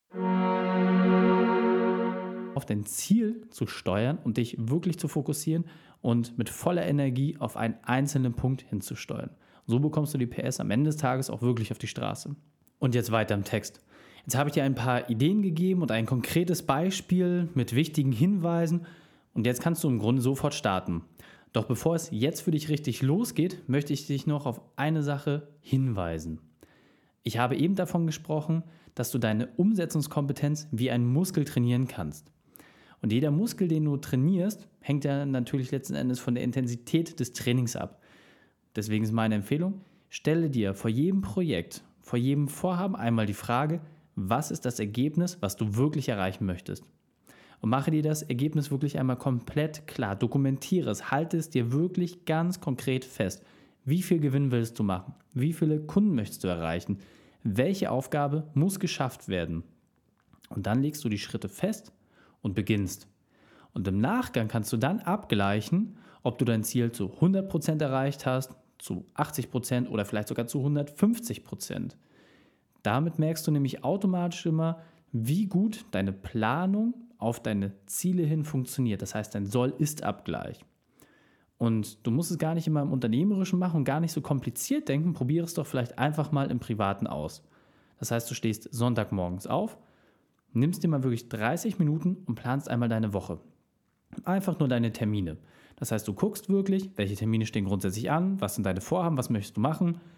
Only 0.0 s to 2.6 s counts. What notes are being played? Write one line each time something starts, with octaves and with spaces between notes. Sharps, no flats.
F#3 A#3